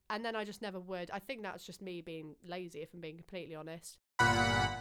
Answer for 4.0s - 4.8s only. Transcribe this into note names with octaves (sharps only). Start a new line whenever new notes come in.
G1 A#2 F#5 B5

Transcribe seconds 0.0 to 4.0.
and then I just never would. I think that's just me being lazy, if I'm being completely honest.